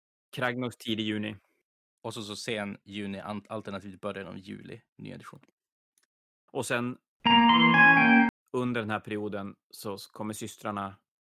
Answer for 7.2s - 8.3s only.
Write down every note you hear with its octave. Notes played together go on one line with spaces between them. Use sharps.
A#3 A#5
E3 C6
C#4 G#5
A#3 G5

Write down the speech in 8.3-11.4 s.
under den här perioden så kommer systrarna...